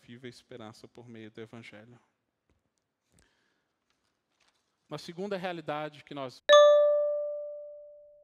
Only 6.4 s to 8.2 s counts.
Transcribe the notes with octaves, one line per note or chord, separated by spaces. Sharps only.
D5 D6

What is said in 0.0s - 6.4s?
viva esperança por meio do Evangelho. Uma segunda realidade que nós